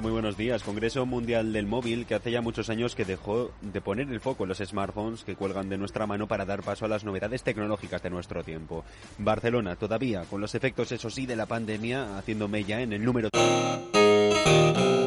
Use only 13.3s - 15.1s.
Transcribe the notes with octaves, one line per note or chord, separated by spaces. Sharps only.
A#2 D#3 C4 C#4
G#2 D#4 G#5
D#4 E4
D#2 A#2 D#3 D6 D#6
B1 C3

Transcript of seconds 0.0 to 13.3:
Muy buenos días. Congreso Mundial del Móvil que hace ya muchos años que dejó de poner el foco en los smartphones que cuelgan de nuestra mano para dar paso a las novedades tecnológicas de nuestro tiempo. Barcelona, todavía, con los efectos, eso sí, de la pandemia, haciendo mella en el número